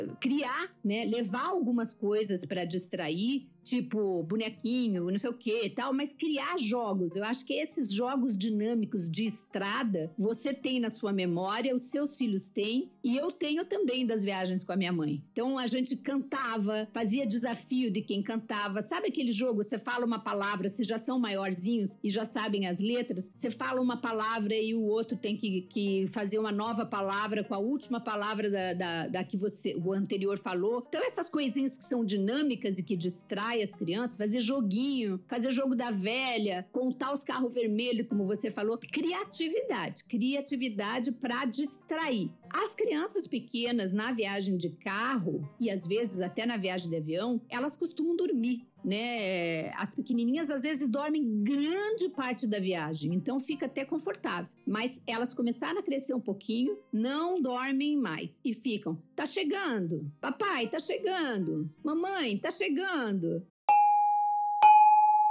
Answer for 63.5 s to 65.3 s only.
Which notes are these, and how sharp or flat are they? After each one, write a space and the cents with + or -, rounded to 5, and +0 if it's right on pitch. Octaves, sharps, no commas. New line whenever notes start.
G#5 -5
G#5 +35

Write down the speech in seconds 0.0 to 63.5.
criar, né? Levar algumas coisas para distrair tipo bonequinho, não sei o que e tal, mas criar jogos. Eu acho que esses jogos dinâmicos de estrada você tem na sua memória, os seus filhos têm, e eu tenho também das viagens com a minha mãe. Então a gente cantava, fazia desafio de quem cantava. Sabe aquele jogo? Você fala uma palavra, se já são maiorzinhos e já sabem as letras, você fala uma palavra e o outro tem que, que fazer uma nova palavra com a última palavra da, da, da que você, o anterior falou. Então essas coisinhas que são dinâmicas e que distraem as crianças, fazer joguinho, fazer jogo da velha, contar os carros vermelhos, como você falou. Criatividade, criatividade para distrair. As crianças pequenas na viagem de carro e às vezes até na viagem de avião, elas costumam dormir né? As pequenininhas às vezes dormem grande parte da viagem, então fica até confortável. Mas elas começaram a crescer um pouquinho, não dormem mais e ficam: tá chegando, papai, tá chegando, mamãe, tá chegando.